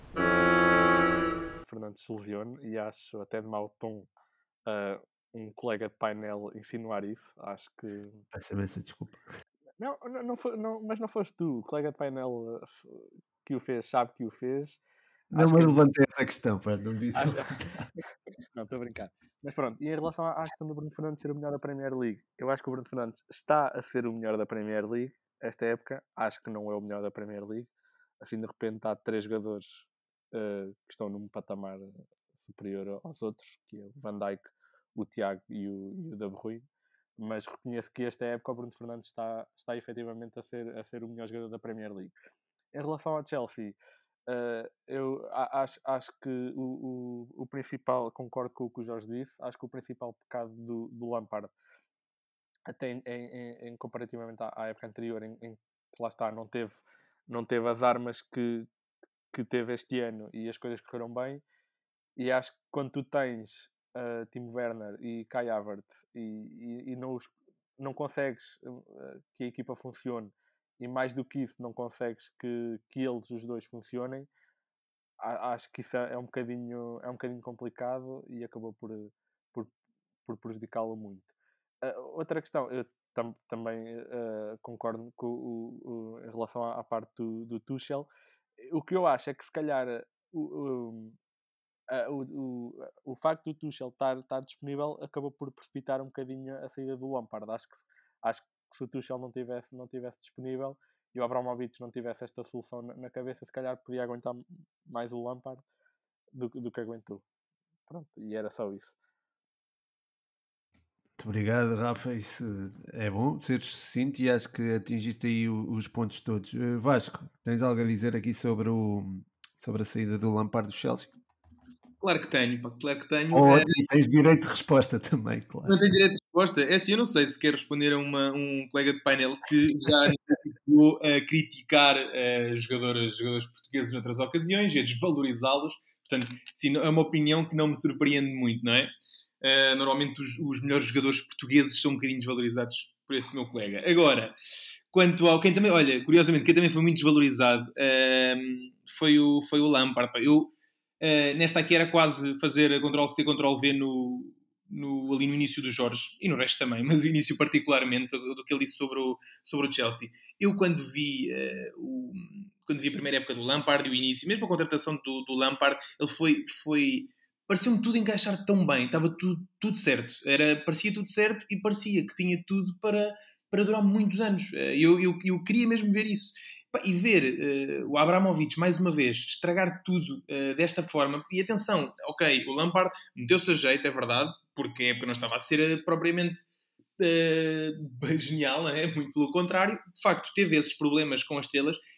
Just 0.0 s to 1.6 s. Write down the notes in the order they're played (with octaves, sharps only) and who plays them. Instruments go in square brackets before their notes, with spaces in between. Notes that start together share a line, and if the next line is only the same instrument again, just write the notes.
[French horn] F2 [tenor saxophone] E3 [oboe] C#4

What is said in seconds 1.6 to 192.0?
Fernandes se lesione e acho até de mau tom um colega de painel insinuar isso. Acho que. Peço imensa desculpa. Não, não, não, foi, não, mas não foste tu, o colega de painel eh, que o fez, sabe que o fez. Não, Acho mas que... levantei essa questão, para não vi. não, estou a brincar. Mas pronto, e em relação à questão do Bruno Fernandes ser o melhor da Premier League, eu acho que o Bruno Fernandes está a ser o melhor da Premier League esta época. Acho que não é o melhor da Premier League. Assim, de repente, há três jogadores uh, que estão num patamar superior aos outros, que é o Van Dijk, o Tiago e o, e o De Bruyne, mas reconheço que esta época o Bruno Fernandes está, está efetivamente a ser, a ser o melhor jogador da Premier League. Em relação ao Chelsea, uh, eu acho, acho que o, o, o, principal, concordo com o que o Jorge disse, acho que o principal pecado do, do Lampard, até em, em, em comparativamente à, à, época anterior, em, em, que lá está, não teve, não teve as armas que, que teve este ano e as coisas correram bem, e acho que quando tu tens uh, Timo Werner e Kai Havertz e, e, e não, os, não consegues uh, que a equipa funcione e mais do que isso não consegues que, que eles os dois funcionem acho que isso é, é um bocadinho é um bocadinho complicado e acabou por por, por prejudicá-lo muito. Uh, outra questão eu tam, também concordo com o, o, em relação à, à parte do, do Tuchel o que eu acho é que se calhar o, uh, o, o, o facto do Tuchel estar, estar disponível acabou por precipitar um bocadinho a saída do Lampard. Acho que, acho que se o Tuchel não tivesse, não tivesse disponível e o Abramovich não tivesse esta solução na, na cabeça, se calhar podia aguentar mais o Lampard do, do que aguentou. Pronto, e era só isso. Muito obrigado, Rafa. Isso é bom ser sucinto e acho que atingiste aí os pontos todos. Eh, Vasco, tens algo a dizer aqui sobre, o, sobre a saída do Lampard do Chelsea? Claro que tenho, pá, claro que tenho. Ou é... tens direito de resposta também, claro. Não tenho direito de resposta. É assim, eu não sei se quer responder a uma, um colega de painel que já ficou a criticar uh, jogadores, jogadores portugueses noutras ocasiões e a desvalorizá-los. Portanto, sim, é uma opinião que não me surpreende muito, não é? Uh, normalmente os, os, melhores jogadores portugueses são um bocadinho desvalorizados por esse meu colega. Agora, quanto ao quem também, olha, curiosamente, quem também foi muito desvalorizado uh, foi, o, foi o Lampard. Eu Uh, nesta aqui era quase fazer Ctrl-C, Ctrl-V no, no, ali no início do Jorge, e no resto também, mas o início particularmente, do, do que ele disse sobre o, sobre o Chelsea. Eu, quando vi, uh, o, quando vi a primeira época do Lampard e o início, mesmo a contratação do, do Lampard, ele foi. foi Parecia-me tudo encaixar tão bem, estava tudo, tudo certo. Era, parecia tudo certo e parecia que tinha tudo para, para durar muitos anos. Uh, eu, eu, eu queria mesmo ver isso e ver uh, o Abramovich, mais uma vez, estragar tudo uh, desta forma. E atenção, ok, o Lampard meteu-se a jeito, é verdade, porque a época não estava a ser uh, propriamente genial, é? muito pelo contrário. De facto, teve esses problemas com as estrelas.